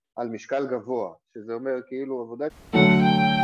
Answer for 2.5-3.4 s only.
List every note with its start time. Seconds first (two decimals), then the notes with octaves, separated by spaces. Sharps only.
2.73 D3 F#3 A3 F#5
3.01 G5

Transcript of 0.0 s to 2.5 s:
על משקל גבוה, שזה אומר כאילו עבודה